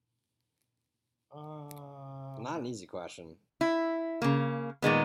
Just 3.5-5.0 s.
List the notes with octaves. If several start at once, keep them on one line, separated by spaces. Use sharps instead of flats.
E4
C#3 A#3
A#2 D#3 G#3 B3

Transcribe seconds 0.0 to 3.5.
Uh, Not an easy question.